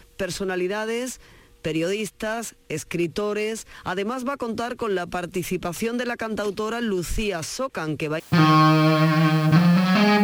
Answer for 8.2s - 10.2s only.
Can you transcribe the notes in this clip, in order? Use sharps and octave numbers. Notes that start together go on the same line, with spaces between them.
F3
D#3
D#3
F3
F#3
G#3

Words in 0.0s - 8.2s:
personalidades periodistas, escritores. Además va a contar con la participación de la cantautora Lucía Socan, que va a